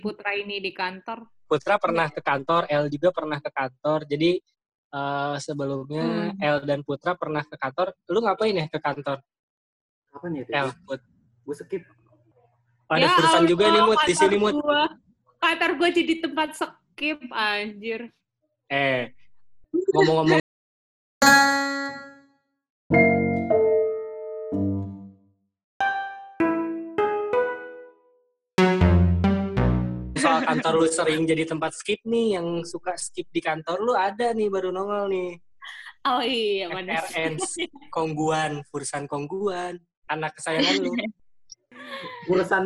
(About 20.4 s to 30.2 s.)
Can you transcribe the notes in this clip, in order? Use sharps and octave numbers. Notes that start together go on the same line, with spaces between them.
C#4 G#5
F#1 E4 A#4 E5 F5 C7
A4 D#5
G2
G5
E4
G#4
B4
F#3
F2
G3
B1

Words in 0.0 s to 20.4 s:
Putra ini di kantor? Putra pernah ke kantor, L juga pernah ke kantor. Jadi eh, sebelumnya Hmm. L dan Putra pernah ke kantor. Lu ngapain ya ke kantor? Kapan ya? L, Put. Gue skip. Ada Ya urusan juga nih Mut di sini Mut. Kantor gue jadi tempat skip, anjir. Eh, ngomong-ngomong